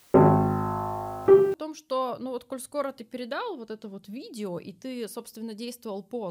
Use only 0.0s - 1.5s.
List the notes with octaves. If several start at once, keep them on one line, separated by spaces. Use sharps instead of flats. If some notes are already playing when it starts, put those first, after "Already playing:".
G#1
G4